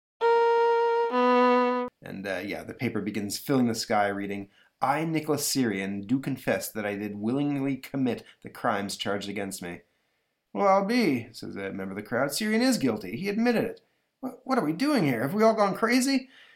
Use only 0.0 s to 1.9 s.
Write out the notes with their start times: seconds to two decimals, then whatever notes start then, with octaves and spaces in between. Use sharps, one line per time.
0.21 A#4
1.12 B3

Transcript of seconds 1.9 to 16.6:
And uh, yeah, the paper begins filling the sky, reading, I, Nicholas Syrian, do confess that I did willingly commit the crimes charged against me. Well, I'll be, says a member of the crowd. Syrian is guilty. He admitted it. What, what are we doing here? Have we all gone crazy?